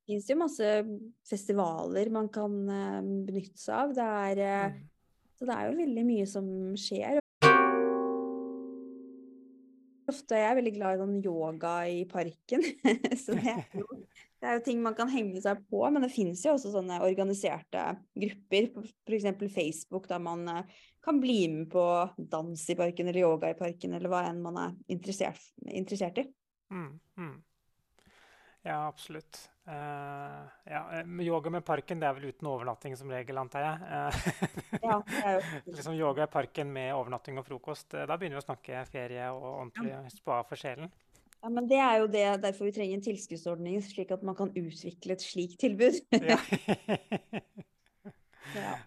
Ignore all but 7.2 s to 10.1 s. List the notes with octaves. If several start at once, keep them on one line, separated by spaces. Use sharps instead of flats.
A#3 C4 F#4 G4 C#5 G5